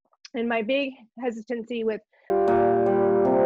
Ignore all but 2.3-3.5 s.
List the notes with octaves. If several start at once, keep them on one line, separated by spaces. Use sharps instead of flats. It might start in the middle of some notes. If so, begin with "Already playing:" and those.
Already playing: G3 F4 G4
A#2
G3
C3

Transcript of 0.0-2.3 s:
and my big hesitancy with